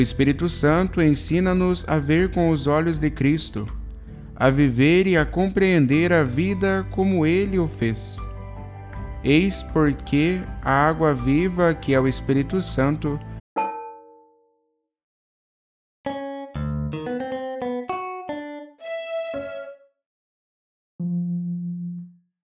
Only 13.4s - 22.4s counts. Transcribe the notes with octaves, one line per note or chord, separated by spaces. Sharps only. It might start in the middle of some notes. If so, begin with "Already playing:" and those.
D#4 A#4 C#5 A5
C#4
D2
D#3
B3
C4
C4
B3
F#4
D4
E5
C#4
F3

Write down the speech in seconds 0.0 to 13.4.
Espírito Santo ensina-nos a ver com os olhos de Cristo, a viver e a compreender a vida como ele o fez. Eis porque a água viva, que é o Espírito Santo,